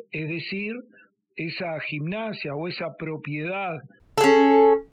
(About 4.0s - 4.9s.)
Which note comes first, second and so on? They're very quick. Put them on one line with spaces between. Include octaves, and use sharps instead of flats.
A4 G#4 C#4